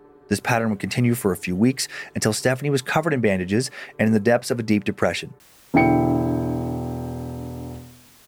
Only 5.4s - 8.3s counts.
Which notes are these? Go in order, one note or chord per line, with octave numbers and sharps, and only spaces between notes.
E1 D3 E4 G5 C#7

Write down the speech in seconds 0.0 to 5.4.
This pattern would continue for a few weeks until Stephanie was covered in bandages and in the depths of a deep depression.